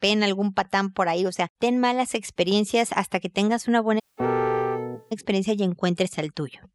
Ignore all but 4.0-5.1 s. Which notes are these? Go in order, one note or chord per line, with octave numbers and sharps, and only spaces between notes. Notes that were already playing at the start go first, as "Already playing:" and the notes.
B2 G4 A4 A#4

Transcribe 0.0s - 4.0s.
pena, algún patán por ahí, o sea, ten malas experiencias hasta que tengas una buena